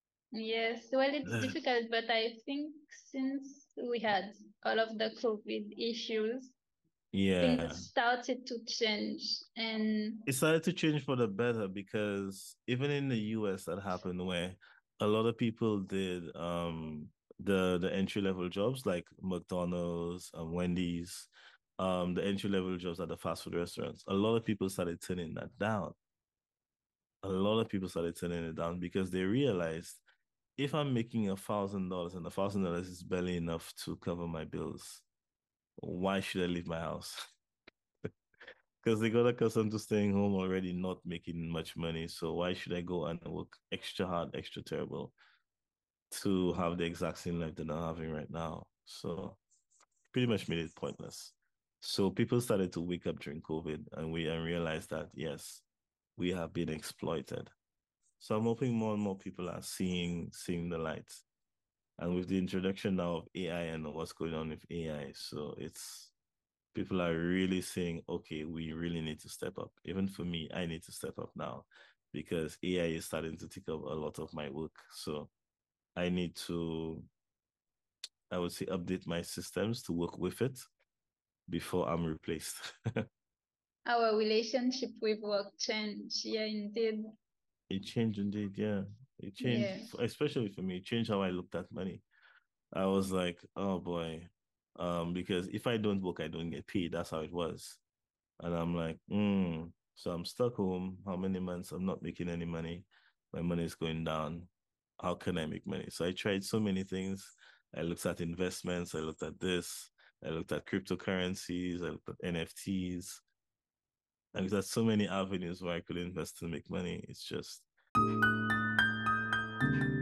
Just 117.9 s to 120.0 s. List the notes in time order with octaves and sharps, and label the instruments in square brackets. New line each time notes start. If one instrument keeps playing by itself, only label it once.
[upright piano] A2 A3 D4 G4 [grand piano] D#6
[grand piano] F#6
A6
G6
D#6
G6
[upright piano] D2 C3 G3 A#3 [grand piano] A6
[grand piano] A6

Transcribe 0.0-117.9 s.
Yes, well, it's difficult, but I think since we had all of the COVID issues, yeah, things started to change, and it started to change for the better because even in the US, that happened where a lot of people did um the the entry level jobs like McDonald's and Wendy's, um the entry level jobs at the fast food restaurants. A lot of people started turning that down. A lot of people started turning it down because they realized if I'm making a thousand dollars and a thousand dollars is barely enough to cover my bills, why should I leave my house? Because they got accustomed to staying home already, not making much money. So why should I go and work extra hard, extra terrible to have the exact same life that I'm having right now? So pretty much made it pointless. So people started to wake up during COVID and we and realized that yes, we have been exploited so I'm hoping more and more people are seeing seeing the light. And with the introduction now of AI and what's going on with AI, so it's people are really saying, okay, we really need to step up. Even for me, I need to step up now because AI is starting to take up a lot of my work. So I need to, I would say, update my systems to work with it before I'm replaced. Our relationship with work changed. Yeah, indeed. It changed indeed, yeah. It changed, yeah. especially for me. It changed how I looked at money. I was like, oh boy, um, because if I don't work, I don't get paid. That's how it was, and I'm like, hmm. So I'm stuck home. How many months? I'm not making any money. My money is going down. How can I make money? So I tried so many things. I looked at investments. I looked at this. I looked at cryptocurrencies. I looked at NFTs. And there's so many avenues where I could invest and make money. It's just,